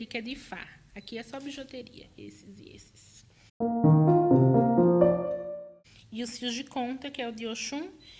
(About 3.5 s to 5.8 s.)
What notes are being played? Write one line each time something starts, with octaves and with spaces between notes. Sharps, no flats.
A#3
D#3
F4
C3
A#3
F3
D5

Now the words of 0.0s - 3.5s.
que é de Ifá. Aqui é só bijuteria, esses e esses.